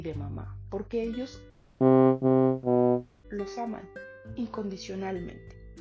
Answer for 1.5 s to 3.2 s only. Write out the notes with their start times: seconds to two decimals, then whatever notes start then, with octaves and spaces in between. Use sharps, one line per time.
1.81 C3
2.23 C3
2.65 B2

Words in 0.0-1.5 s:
de mamá, porque ellos